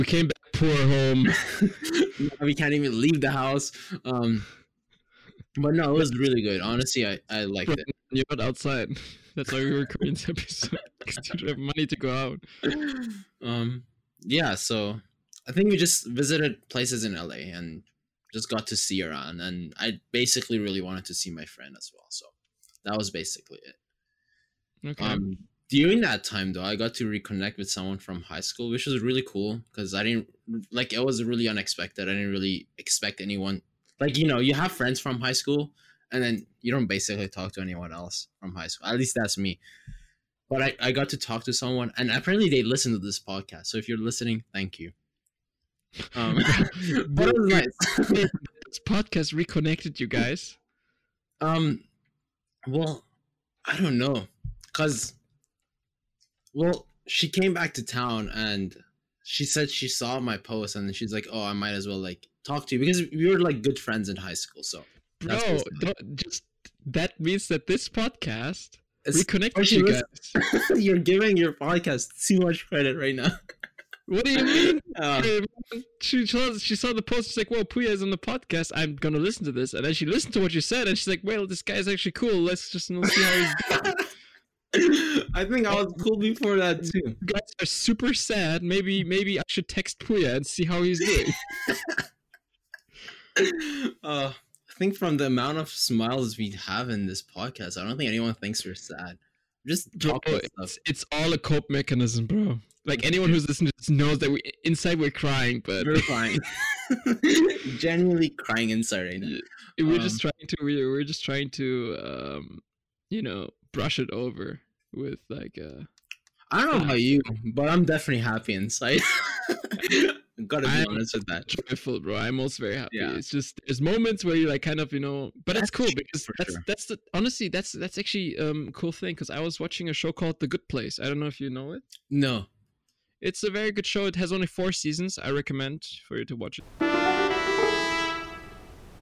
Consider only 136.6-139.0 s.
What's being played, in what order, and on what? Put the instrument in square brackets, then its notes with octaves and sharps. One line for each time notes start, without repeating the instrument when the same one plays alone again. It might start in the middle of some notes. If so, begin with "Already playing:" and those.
[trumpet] D4 [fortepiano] E4
[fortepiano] F4
F#4
G4
[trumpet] E4 [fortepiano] F#4
[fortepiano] G4
A4
G#4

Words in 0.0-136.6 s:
came back poor home. we can't even leave the house. Um, but no, it was really good. Honestly, I, I liked it. You're not outside. That's why we were recording this episode. Because you don't have money to go out. Um, yeah, so I think we just visited places in LA and just got to see around. And I basically really wanted to see my friend as well. So that was basically it. Okay. Um, during that time though, I got to reconnect with someone from high school, which was really cool because I didn't like it was really unexpected. I didn't really expect anyone like you know you have friends from high school and then you don't basically talk to anyone else from high school. At least that's me. But I, I got to talk to someone, and apparently they listen to this podcast. So if you're listening, thank you. Um, but it was nice. this podcast reconnected you guys. Um, well, I don't know, cause, well, she came back to town and she said she saw my post and then she's like, "Oh, I might as well like talk to you because we were like good friends in high school." So, Bro, just that means that this podcast It's- reconnected she you guys. you're giving your podcast too much credit right now. What do you mean? Uh, she, saw, she saw the post. She's like, "Well, Puya is on the podcast. I'm gonna listen to this." And then she listened to what you said, and she's like, "Well, this guy's actually cool. Let's just know, see how he's I think I was cool before that too. You guys are super sad. Maybe maybe I should text Puya and see how he's doing. uh, I think from the amount of smiles we have in this podcast, I don't think anyone thinks we're sad. We're just Bro, it's, it's all a cope mechanism, bro. Like anyone who's listening to this knows that we inside we're crying, but We're fine. Genuinely crying inside right now. we're um, just trying to we're, we're just trying to um you know brush it over with like uh I don't know about you, but I'm definitely happy inside. Gotta be I'm- honest with that. joyful bro i'm also very happy Yeah. it's just there's moments where you like kind of you know but it's That's cool because that's sure. that's the honestly that's that's actually um cool thing because i was watching a show called the good place i don't know if you know it No. it's a very good show it has only four seasons i recommend for you to watch